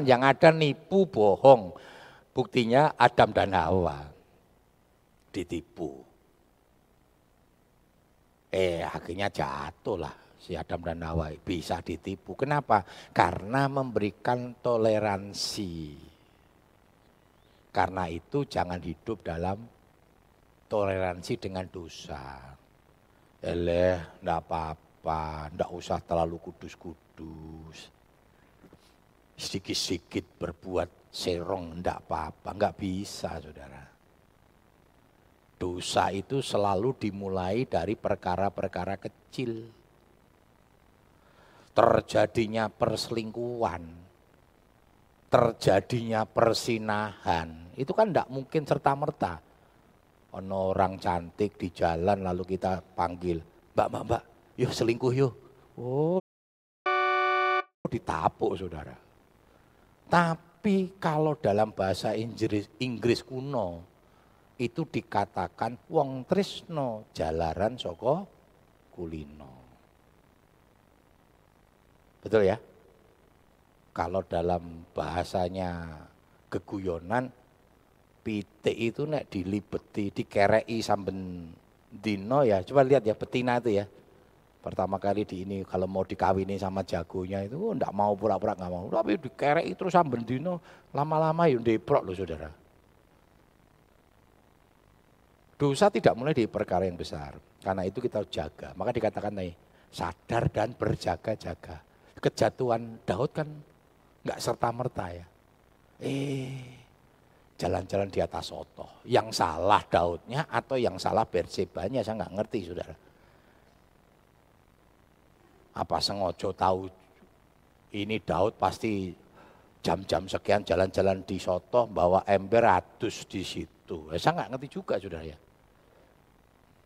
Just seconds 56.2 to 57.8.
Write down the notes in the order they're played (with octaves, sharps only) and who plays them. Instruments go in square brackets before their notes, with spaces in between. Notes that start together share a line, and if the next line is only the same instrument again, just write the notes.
[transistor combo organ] F#4 D5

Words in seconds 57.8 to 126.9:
ditapuk saudara. Tapi kalau dalam bahasa Inggris, Inggris kuno, itu dikatakan wong trisno jalaran soko kulino. Betul ya? Kalau dalam bahasanya keguyonan, pitik itu nek dilibeti, dikerei samben dino ya, coba lihat ya betina itu ya. Pertama kali di ini kalau mau dikawini sama jagonya itu oh, enggak mau pura-pura enggak mau. Tapi dikerek terus sambil dino lama-lama ya deprok loh saudara. Dosa tidak mulai di perkara yang besar. Karena itu kita jaga. Maka dikatakan nih, sadar dan berjaga-jaga. Kejatuhan Daud kan enggak serta-merta ya. Eh, jalan-jalan di atas soto. Yang salah Daudnya atau yang salah Bersebanya saya nggak ngerti saudara. Apa sengojo tahu ini Daud pasti jam-jam sekian jalan-jalan di soto bawa ember ratus di situ. Ya, saya nggak ngerti juga saudara ya.